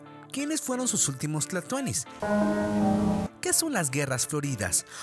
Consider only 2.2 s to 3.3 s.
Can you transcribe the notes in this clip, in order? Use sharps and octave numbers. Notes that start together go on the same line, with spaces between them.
G#3
D#4
G#2
A#1
F2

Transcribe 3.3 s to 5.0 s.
¿Qué son las guerras floridas?